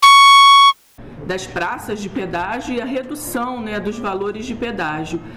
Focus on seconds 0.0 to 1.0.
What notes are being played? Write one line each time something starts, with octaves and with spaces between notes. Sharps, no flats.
C#6